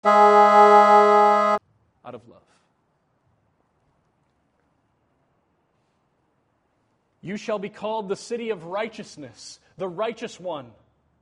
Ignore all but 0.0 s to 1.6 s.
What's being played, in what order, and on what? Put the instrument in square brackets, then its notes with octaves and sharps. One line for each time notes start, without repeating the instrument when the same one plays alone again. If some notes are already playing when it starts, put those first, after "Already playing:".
[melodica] G#3 G#4 E5